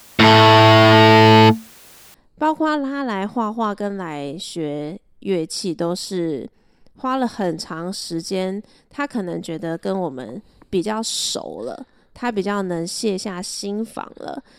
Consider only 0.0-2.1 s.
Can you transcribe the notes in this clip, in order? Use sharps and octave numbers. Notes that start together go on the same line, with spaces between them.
A2 A3